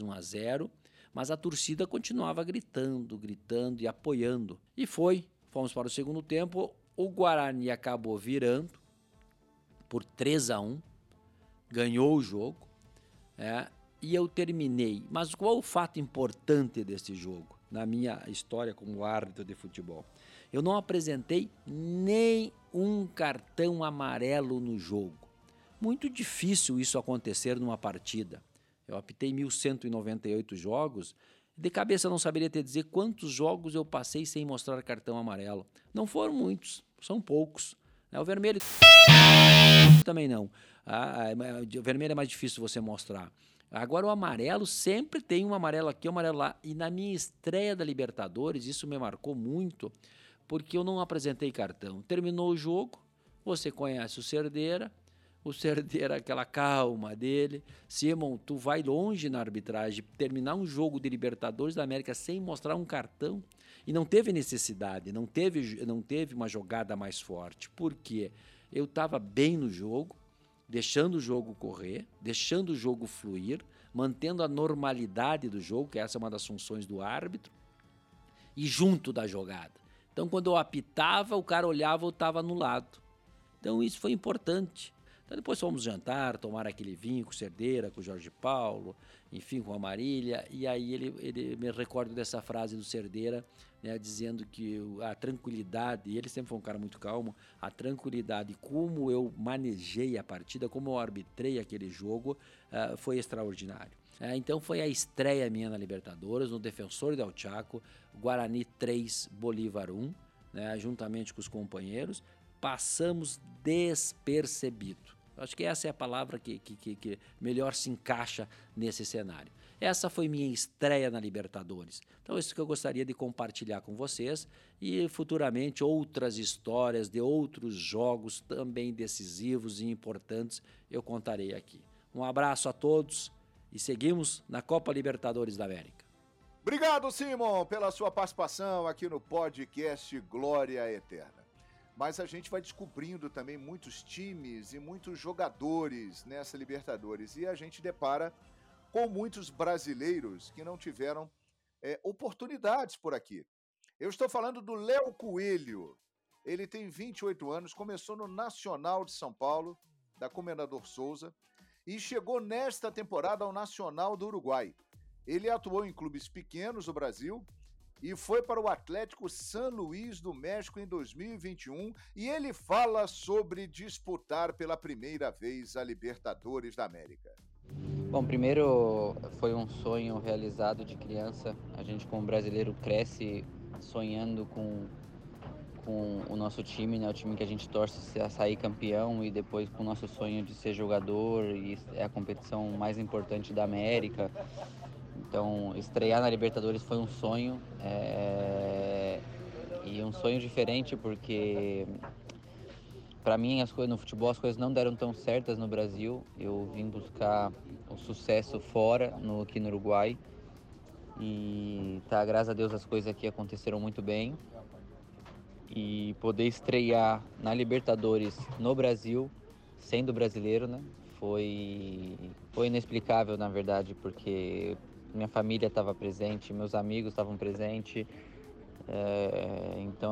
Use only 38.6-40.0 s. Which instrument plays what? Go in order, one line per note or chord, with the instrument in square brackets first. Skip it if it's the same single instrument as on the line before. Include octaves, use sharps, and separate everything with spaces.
[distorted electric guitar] E5
D#2